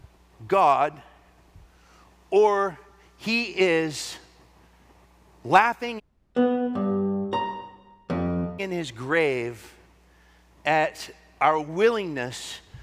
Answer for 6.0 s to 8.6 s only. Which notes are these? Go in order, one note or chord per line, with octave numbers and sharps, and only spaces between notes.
B3
G2
A#5
F2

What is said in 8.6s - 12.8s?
in his grave at our willingness